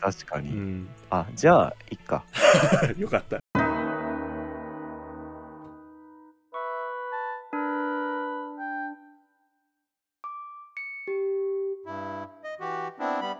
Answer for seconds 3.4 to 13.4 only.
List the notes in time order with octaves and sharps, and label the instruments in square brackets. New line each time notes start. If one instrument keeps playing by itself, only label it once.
[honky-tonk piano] D#2 C#4 E5 [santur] D#4 B4
[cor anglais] B4 [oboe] E5 [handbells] C#6
[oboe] A5
[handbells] D4 [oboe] A#4 [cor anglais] B4
[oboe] G5
[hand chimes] D6
C#7
G4
[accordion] G2 E4
D#5
E3 F#4 G4
B3 C4 D4 E4
G3 B3 B5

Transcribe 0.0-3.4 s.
確かに、うん、あじゃあいっか、よかった。